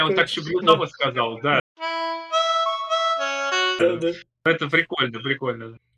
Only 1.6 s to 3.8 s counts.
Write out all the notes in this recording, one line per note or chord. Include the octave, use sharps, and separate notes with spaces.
E4
E5
C#6
E5
C#4
F#4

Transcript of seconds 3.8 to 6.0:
да, да. Это прикольно, прикольно.